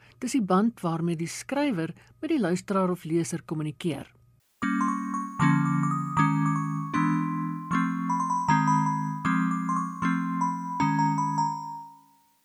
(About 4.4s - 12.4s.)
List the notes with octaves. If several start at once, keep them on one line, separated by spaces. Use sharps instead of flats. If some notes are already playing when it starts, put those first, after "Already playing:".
G3 A#3 C#4 D6
C6
C#6
C#6
D3 F3 A#3 C#4 D6
D6
D6
D#6
D#3 G#3 C#4 D6
D6
C#6
E3 G#3 B3 D4 C6
F3 A3 C4 C#6
B5
C6
B5
D#3 G#3 C4 A#5
B5
B5
F3 G#3 C4 D6
D6
C6
C#6
F3 A3 C4 C6
B5
D#3 G#3 C#4 A#5
A#5
B5
A#5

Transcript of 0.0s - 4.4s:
Dis die band waarmee die skrywer met die luisteraar of leser kommunikeer.